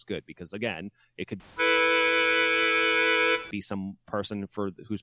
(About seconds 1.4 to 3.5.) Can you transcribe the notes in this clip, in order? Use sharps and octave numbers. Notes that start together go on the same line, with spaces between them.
E4 A4 B4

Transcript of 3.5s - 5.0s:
be some person for who's